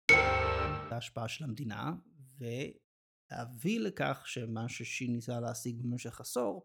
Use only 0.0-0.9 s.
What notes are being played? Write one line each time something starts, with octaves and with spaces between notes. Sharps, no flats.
D2 G2 A#4 C5 G5 E6 C#7